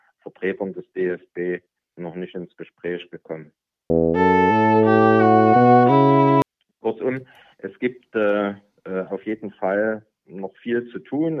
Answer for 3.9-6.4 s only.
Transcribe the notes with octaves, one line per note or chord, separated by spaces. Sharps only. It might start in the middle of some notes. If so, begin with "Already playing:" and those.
Already playing: E2
F#2 A4
A2
G4
F#4
B2
C#3 E4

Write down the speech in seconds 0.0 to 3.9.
Vertretern des DFB noch nicht ins Gespräch gekommen.